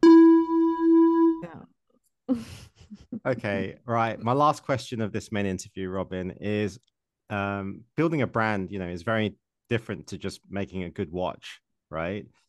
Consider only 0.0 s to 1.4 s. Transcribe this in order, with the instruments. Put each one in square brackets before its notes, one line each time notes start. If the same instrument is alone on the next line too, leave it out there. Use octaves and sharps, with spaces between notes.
[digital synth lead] E4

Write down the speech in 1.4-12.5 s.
Yeah okay, right. My last question of this main interview, Robin, is um, building a brand, you know, is very different to just making a good watch, right?